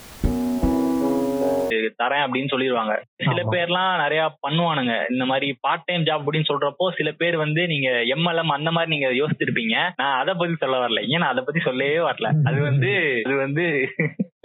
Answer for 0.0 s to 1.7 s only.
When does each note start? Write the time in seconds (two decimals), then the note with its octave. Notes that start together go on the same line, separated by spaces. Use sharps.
0.24 F#2 B3
0.62 E3 C4
1.01 C#3
1.41 F#2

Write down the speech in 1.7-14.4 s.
தரேன் அப்படின்னு சொல்லிடுவாங்க. சில. பேர்லாம் நிறைய பண்ணுவானுங்க. இந்த மாதிரி பார்ட் டைம் ஜாப் அப்படின்னு சொல்றப்போ சில பேர் வந்து நீங்க எம்எல்எம் அந்த மாதிரி நீங்க யோசிச்சிருப்பீங்க. நான் அதை பத்தி சொல்ல வரல. ஏன் நான் அதை பத்தி சொல்லவே வரல. அது வந்து அது வந்து